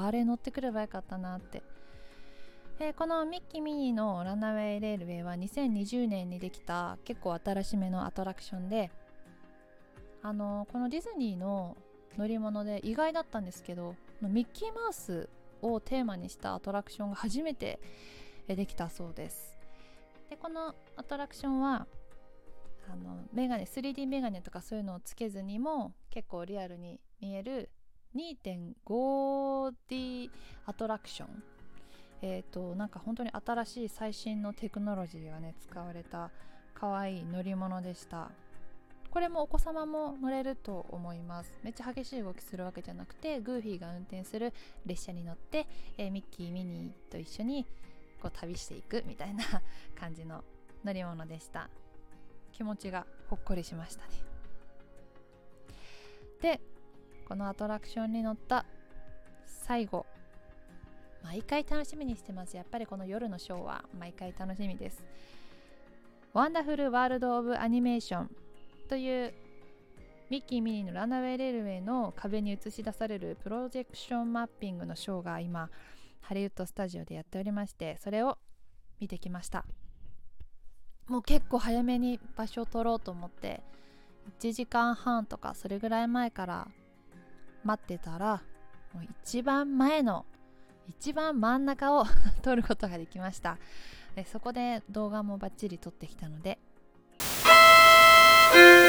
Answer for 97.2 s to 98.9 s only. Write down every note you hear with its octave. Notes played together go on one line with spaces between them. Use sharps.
E5 C6
F4 C5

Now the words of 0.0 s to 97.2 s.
あれ乗ってくればよかったなって。え、このミッキーミニーのランナウェイレールウェイは2020年にできた結構新しめのアトラクションで あの、このディズニーの乗り物で意外だったんですけどミッキーマウスをテーマにしたアトラクションが初めてできたそうです。でこのアトラクションは あのメガネ 3D メガネとかそういうのをつけずにも結構リアルに見える 2.5D アトラクション。えっ、ー、となんか本当に新しい最新のテクノロジーがね使われた可愛い乗り物でした。これもお子様も乗れると思います。めっちゃ激しい動きするわけじゃなくてグーフィーが運転する列車に乗って、えー、ミッキーミニーと一緒にこう旅していくみたいな感じの乗り物でした。気持ちがほっこりしましたね。でこのアトラクションに乗った最後毎回楽しみにしてます。やっぱりこの夜のショーは毎回楽しみです。Wonderful World of Animation というミッキー・ミニーのランナウェイ・レールウェイの壁に映し出されるプロジェクションマッピングのショーが今ハリウッドスタジオでやっておりましてそれを見てきました。もう結構早めに場所を取ろうと思って 1時間半とかそれぐらい前から 待ってたらもう一番前の一番真ん中を撮ることができました。でそこで動画もバッチリ撮ってきたので